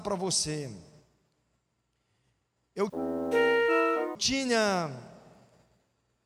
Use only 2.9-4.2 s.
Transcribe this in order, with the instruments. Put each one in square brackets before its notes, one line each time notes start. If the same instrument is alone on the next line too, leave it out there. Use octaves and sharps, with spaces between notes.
[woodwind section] E2 C4
[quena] A#4
[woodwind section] E4 E6
B3 D#4 F4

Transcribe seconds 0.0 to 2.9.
para você. Eu